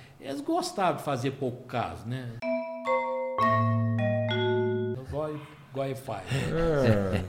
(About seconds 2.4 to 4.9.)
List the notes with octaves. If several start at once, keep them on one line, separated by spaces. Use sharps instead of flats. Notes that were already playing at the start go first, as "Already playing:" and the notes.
B3 E5
C5 A#5 C#6
A2 A#3 E5 A#6
G3 D#5
A3 F#4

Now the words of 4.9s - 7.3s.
Igual, igual ele faz. É.